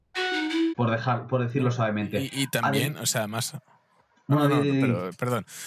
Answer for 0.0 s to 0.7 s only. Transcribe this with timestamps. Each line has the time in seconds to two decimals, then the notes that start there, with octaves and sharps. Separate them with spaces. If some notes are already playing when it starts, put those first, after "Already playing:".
0.16 F#4 F#5
0.33 D#4
0.49 E4